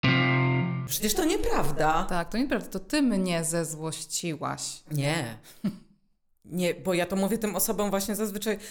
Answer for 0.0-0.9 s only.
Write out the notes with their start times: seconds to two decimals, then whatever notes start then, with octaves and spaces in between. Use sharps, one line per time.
0.04 C3 F3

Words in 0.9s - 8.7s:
Przecież to nieprawda. Tak, to nieprawda. To ty mnie zezłościłaś. Nie. Nie, bo ja to mówię tym osobom właśnie zazwyczaj.